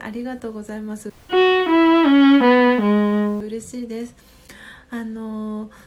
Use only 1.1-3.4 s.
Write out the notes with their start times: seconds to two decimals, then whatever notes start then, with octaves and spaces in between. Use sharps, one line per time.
1.31 F#4
1.69 E4
2.06 C#4
2.44 B3
2.82 G#3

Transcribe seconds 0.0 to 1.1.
ありがとうございます。